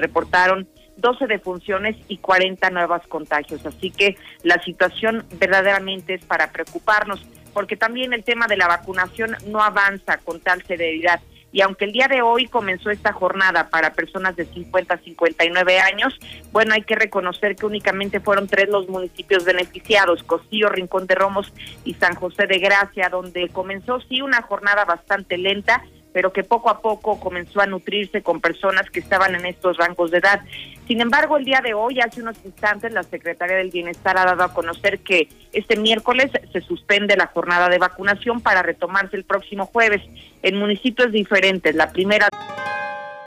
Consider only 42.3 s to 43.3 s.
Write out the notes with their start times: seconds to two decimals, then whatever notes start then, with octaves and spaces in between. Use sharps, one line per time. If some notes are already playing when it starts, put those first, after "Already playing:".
42.32 G#4
42.41 A5
42.49 D5
42.57 C5
42.66 G#5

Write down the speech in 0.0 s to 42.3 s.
reportaron 12 defunciones y 40 nuevos contagios. Así que la situación verdaderamente es para preocuparnos, porque también el tema de la vacunación no avanza con tal severidad. Y aunque el día de hoy comenzó esta jornada para personas de 50 a 59 años, bueno, hay que reconocer que únicamente fueron tres los municipios beneficiados, Costillo, Rincón de Romos y San José de Gracia, donde comenzó sí una jornada bastante lenta, pero que poco a poco comenzó a nutrirse con personas que estaban en estos rangos de edad. Sin embargo, el día de hoy, hace unos instantes, la Secretaría del Bienestar ha dado a conocer que este miércoles se suspende la jornada de vacunación para retomarse el próximo jueves en municipios diferentes. La primera